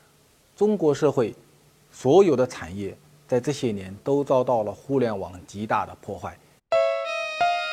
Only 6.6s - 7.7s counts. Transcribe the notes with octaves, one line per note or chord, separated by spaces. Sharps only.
C#5 E5
D#5
F5